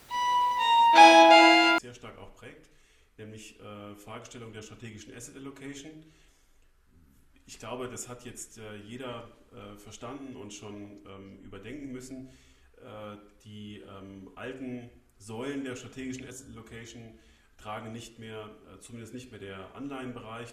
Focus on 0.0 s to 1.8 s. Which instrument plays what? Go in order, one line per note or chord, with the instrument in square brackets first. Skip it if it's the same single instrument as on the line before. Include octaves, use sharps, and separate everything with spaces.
[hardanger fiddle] B5
A#5
E4 G#5
E4 F5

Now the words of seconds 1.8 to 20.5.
sehr stark auch prägt, nämlich äh, Fragestellung der strategischen Asset Allocation. Ich glaube, das hat jetzt äh, jeder äh, verstanden und schon ähm, überdenken müssen. Äh, die ähm, alten Säulen der strategischen Asset Allocation tragen nicht mehr, zumindest nicht mehr der Anleihenbereich.